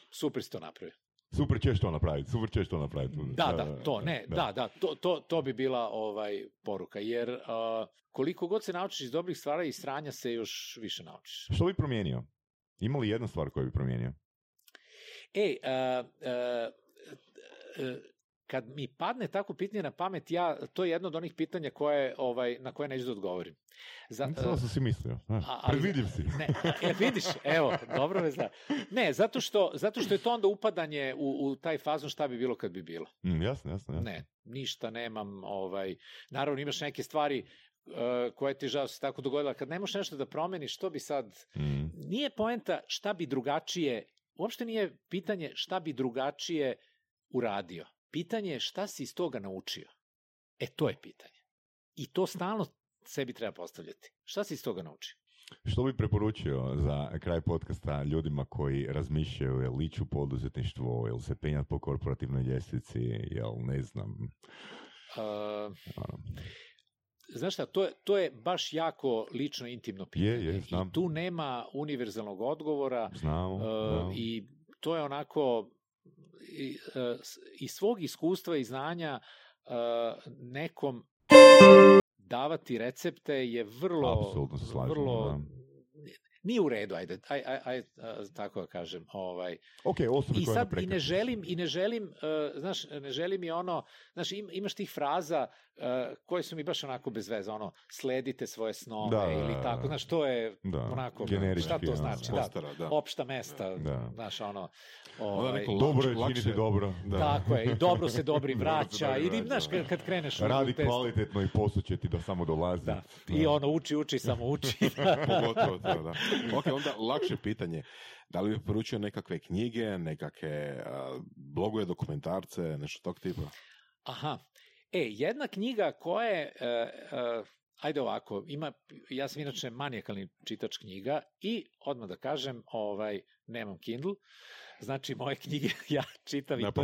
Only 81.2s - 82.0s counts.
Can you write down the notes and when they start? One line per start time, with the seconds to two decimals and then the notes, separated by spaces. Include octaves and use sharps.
81.31 D4 C5
81.61 G3